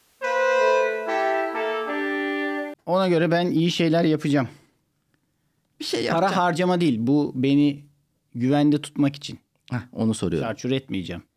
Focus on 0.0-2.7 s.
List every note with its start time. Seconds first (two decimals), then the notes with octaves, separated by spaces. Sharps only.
0.22 A#3 B4 C5
0.58 A3
1.07 E4 G4 A4 E5
1.54 A#3 A4
1.88 D4 G4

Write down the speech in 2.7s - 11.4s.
Ona göre ben iyi şeyler yapacağım. bir şey Para yapacağım. harcama değil. Bu beni güvende tutmak için. Heh, onu soruyorum. Çarçur etmeyeceğim.